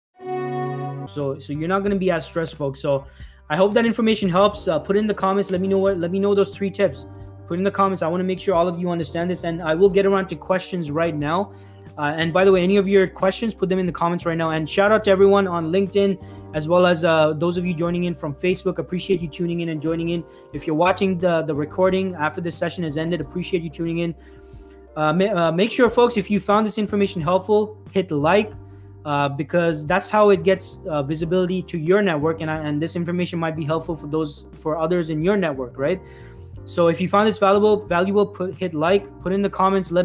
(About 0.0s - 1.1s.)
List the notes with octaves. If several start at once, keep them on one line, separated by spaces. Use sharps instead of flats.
C#3 B3 F#4